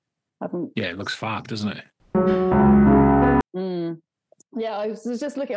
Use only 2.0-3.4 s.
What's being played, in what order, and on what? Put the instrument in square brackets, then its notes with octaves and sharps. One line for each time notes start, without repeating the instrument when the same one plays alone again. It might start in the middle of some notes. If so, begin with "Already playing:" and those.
[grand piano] F#3
C#2
C#3
B3